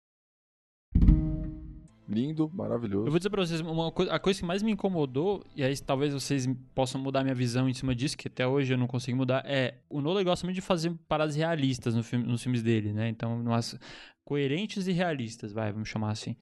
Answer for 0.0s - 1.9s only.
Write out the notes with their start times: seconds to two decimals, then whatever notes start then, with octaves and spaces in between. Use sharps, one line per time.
0.95 D#3
1.02 E3
1.08 D#3